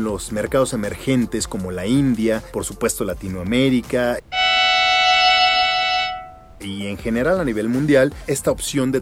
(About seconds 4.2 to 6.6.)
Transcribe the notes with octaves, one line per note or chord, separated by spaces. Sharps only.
E5 F#5